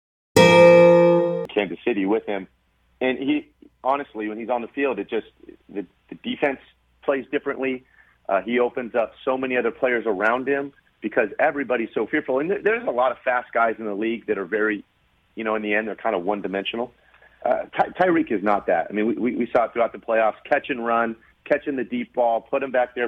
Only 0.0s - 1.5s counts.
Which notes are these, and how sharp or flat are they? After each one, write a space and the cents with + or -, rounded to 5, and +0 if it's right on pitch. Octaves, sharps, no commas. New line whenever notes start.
F3 -25 A#4 +0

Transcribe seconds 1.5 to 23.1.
Kansas City with him, and he honestly, when he's on the field, it just the, the defense plays differently. Uh, he opens up so many other players around him because everybody's so fearful. And there's a lot of fast guys in the league that are very, you know, in the end, they're kind of one dimensional. Uh, Ty- Tyreek is not that. I mean, we, we, saw it throughout the playoffs catch and run, catching the deep ball, put him back there,